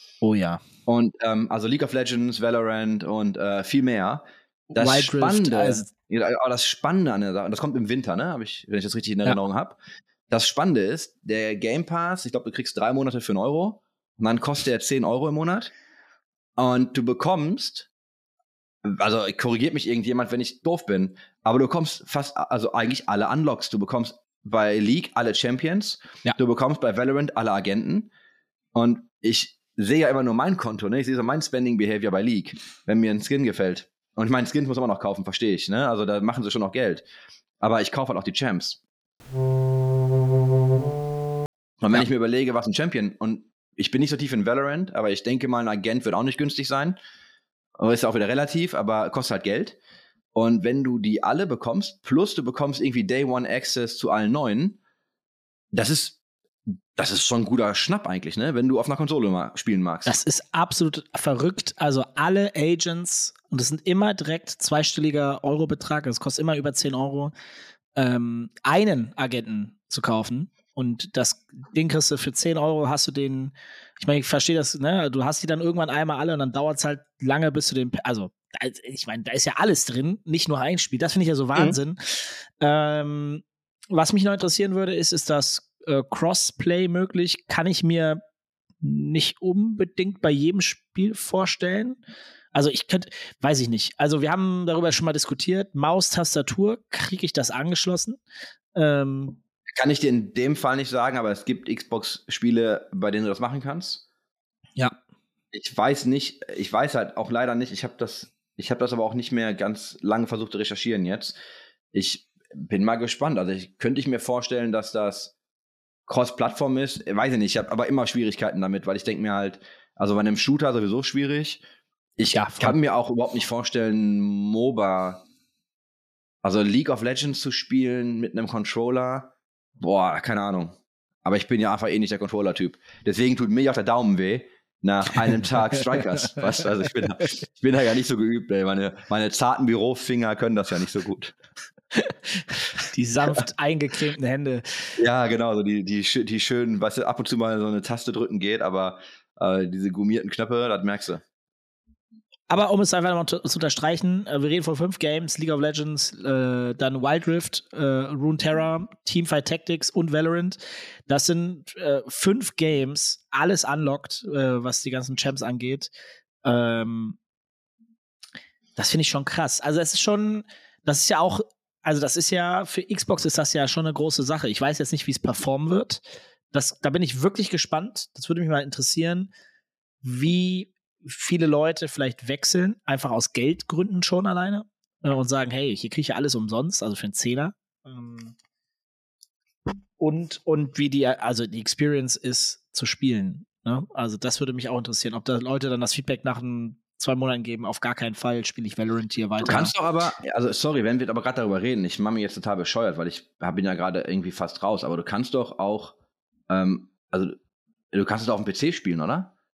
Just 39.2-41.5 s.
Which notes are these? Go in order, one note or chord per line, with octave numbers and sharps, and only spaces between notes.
C3
D3